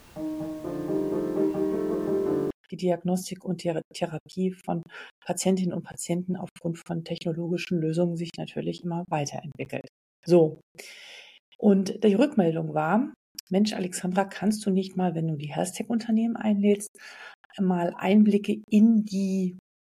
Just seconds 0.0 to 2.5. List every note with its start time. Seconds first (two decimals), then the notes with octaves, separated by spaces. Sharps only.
0.16 D#3
0.40 D#3
0.64 D3 F3
0.88 D#3 G3
1.12 F3 A3
1.36 D#3 G3
1.54 D#3 G3
1.71 F3 A3
1.89 F3 A3
2.07 D#3 G3
2.25 D3 F3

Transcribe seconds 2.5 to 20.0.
die Diagnostik und die Therapie von Patientinnen und Patienten aufgrund von technologischen Lösungen sich natürlich immer weiterentwickelt. So. Und die Rückmeldung war, Mensch, Alexandra, kannst du nicht mal, wenn du die Health-Tech-Unternehmen einlädst, mal Einblicke in die